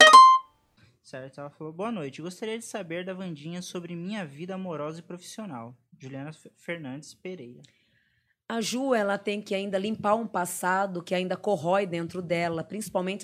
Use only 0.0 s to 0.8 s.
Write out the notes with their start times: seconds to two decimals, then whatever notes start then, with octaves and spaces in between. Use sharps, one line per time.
0.01 D#5
0.07 D#6
0.13 C6